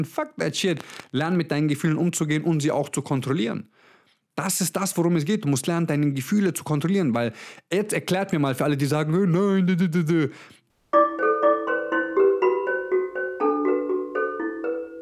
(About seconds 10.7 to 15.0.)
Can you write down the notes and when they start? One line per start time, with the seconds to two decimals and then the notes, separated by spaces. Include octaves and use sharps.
10.93 E4 D5 D6
11.19 A4 C5
11.43 E4 D5 D6
11.67 B4 C5 C6
11.92 E4 C5 C6
12.17 G4 B4
12.42 F#4 B4 B5
12.67 C5
12.92 F#4
13.15 C5
13.40 D4 A4 A5
13.65 F#4 B4
13.89 F#4
14.15 A4 C5
14.40 E4
14.64 B4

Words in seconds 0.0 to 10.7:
Fuck that shit. Lern mit deinen Gefühlen umzugehen und sie auch zu kontrollieren. Das ist das, worum es geht. Du musst lernen, deine Gefühle zu kontrollieren, weil jetzt erklärt mir mal für alle, die sagen, "Äh, nein, -d -d